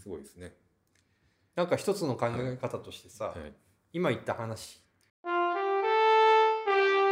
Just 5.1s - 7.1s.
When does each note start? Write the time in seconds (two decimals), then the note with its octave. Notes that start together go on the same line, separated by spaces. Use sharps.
5.26 F4
5.55 G4
5.83 A4
6.67 G4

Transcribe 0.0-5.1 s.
すごいですね。なんか一つの考え方としてさ、はい。今言った話